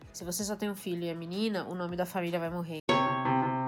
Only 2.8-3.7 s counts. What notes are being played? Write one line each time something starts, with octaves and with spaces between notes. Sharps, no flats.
C3 C#5
C3
C3
C3